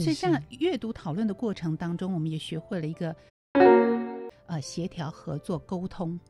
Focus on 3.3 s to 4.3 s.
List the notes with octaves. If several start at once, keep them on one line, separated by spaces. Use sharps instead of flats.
C#4
F#4
A#3